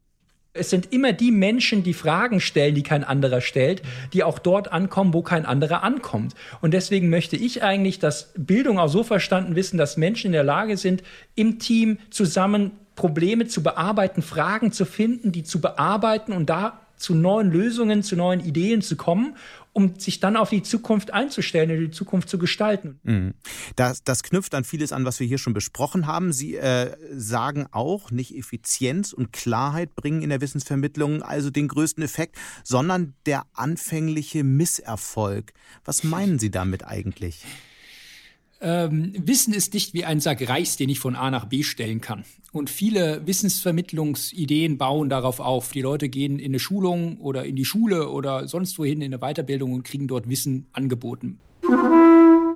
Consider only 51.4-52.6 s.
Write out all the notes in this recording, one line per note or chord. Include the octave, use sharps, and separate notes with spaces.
F4
B3
F4
B3
E4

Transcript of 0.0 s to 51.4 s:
es sind immer die Menschen, die Fragen stellen, die kein anderer stellt, die auch dort ankommen, wo kein anderer ankommt. Und deswegen möchte ich eigentlich, dass Bildung auch so verstanden wissen, dass Menschen in der Lage sind, im Team zusammen Probleme zu bearbeiten, Fragen zu finden, die zu bearbeiten und da zu neuen Lösungen, zu neuen Ideen zu kommen, um sich dann auf die Zukunft einzustellen und die Zukunft zu gestalten. Mhm. Das, das knüpft an vieles an, was wir hier schon besprochen haben. Sie äh, sagen auch, nicht Effizienz und Klarheit bringen in der Wissensvermittlung also den größten Effekt, sondern der anfängliche Misserfolg. Was meinen Sie damit eigentlich? Ähm, Wissen ist nicht wie ein Sack Reis, den ich von A nach B stellen kann. Und viele Wissensvermittlungsideen bauen darauf auf. Die Leute gehen in eine Schulung oder in die Schule oder sonst wohin in eine Weiterbildung und kriegen dort Wissen angeboten.